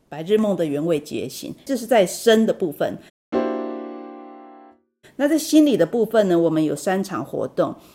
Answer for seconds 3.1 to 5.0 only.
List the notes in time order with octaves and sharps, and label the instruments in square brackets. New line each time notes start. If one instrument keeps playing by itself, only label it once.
[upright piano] A#3 D4 E4 F#4 G4 C5